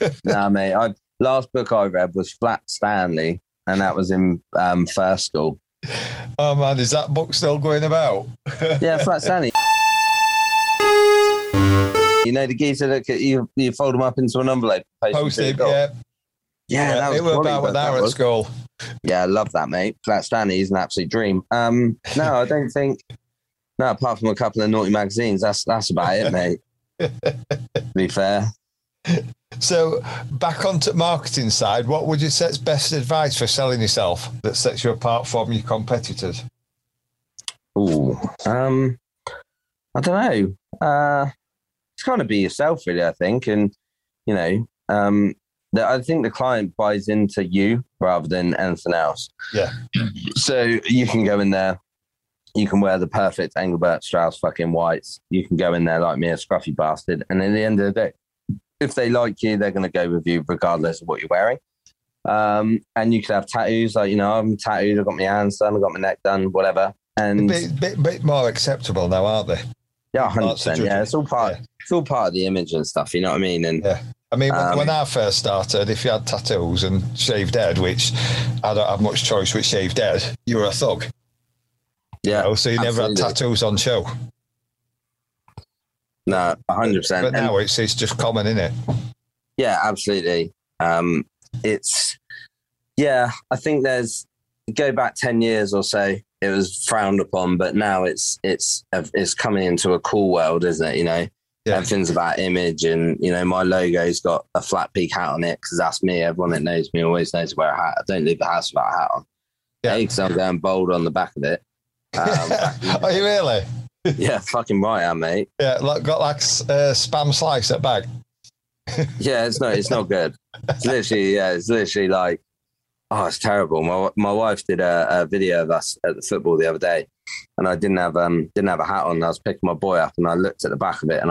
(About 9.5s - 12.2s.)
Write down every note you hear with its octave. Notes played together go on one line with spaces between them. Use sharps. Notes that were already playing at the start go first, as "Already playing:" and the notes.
A5
A5
G#4
G2
A4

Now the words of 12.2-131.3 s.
You know the geezer that you you fold them up into an envelope, post Posted, yeah. yeah, that was it was about book, when that was at school. Yeah, I love that, mate. Flat Stanley is an absolute dream. Um, no, I don't think. No, apart from a couple of naughty magazines, that's that's about it, mate. to be fair, So, back onto marketing side, what would you say is best advice for selling yourself that sets you apart from your competitors? Ooh, um, I don't know. Uh, it's kind of be yourself, really. I think, and you know, um, the, I think the client buys into you rather than anything else. Yeah. So you can go in there. You can wear the perfect Engelbert Strauss fucking whites. You can go in there like me, a scruffy bastard. And at the end of the day, if they like you, they're going to go with you regardless of what you're wearing. Um, and you could have tattoos, like you know, I'm tattooed. I've got my hands done. I've got my neck done. Whatever. A And bit, bit, bit more acceptable now, aren't they? yeah, hundred percent. Yeah, it's all part. Yeah. It's all part of the image and stuff. You know what I mean? And Yeah. I mean, when, Um, when I first started, if you had tattoos and shaved head, which I don't have much choice with shaved head, you were a thug. yeah, Oh, so you never had tattoos on show. no, hundred percent. But now it's it's just common, isn't it? Yeah, absolutely. Um, it's yeah. I think there's go back ten years or so. It was frowned upon, but now it's it's it's coming into a cool world, isn't it? You know, Yeah. everything's about image, and you know, my logo's got a flat peak hat on it because that's me. Everyone that knows me always knows to wear a hat. I don't leave the house without a hat on. Yeah. Because I'm going bold on the back of it. Um, Are you really? yeah, fucking right, I mate. Yeah, like, got like uh, spam slice at bag. Yeah, it's not. It's not good. It's literally. Yeah, it's literally like. Oh, it's terrible. My my wife did a, a video of us at the football the other day, and I didn't have um didn't have a hat on. I was picking my boy up, and I looked at the back of it, and